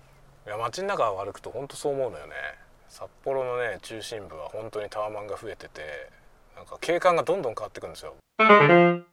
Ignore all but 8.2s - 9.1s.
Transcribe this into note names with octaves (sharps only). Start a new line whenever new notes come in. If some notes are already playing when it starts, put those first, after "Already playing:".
A3
G#3
D3
F3